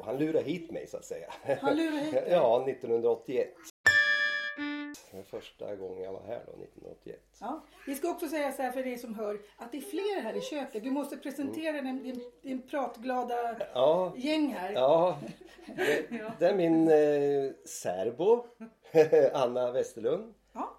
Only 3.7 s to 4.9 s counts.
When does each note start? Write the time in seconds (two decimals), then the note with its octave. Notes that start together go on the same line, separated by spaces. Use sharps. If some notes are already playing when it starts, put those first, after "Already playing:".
3.87 D5 G#6 A6
4.58 D4